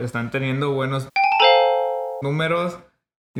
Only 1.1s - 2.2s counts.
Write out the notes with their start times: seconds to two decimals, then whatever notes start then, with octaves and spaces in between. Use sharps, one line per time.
1.16 G5
1.24 G#5
1.32 A5
1.40 A4 C5 F5 G#5 A#5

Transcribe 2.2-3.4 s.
números y